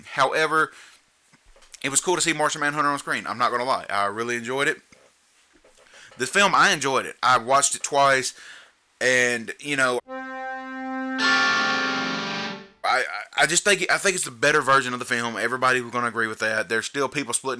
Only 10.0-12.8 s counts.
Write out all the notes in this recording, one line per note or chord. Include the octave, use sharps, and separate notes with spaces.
C4
G3 A3 C#6 F6 A6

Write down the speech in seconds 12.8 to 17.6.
I I just think I think it's the better version of the film. Everybody was to agree with that. There's still people splitting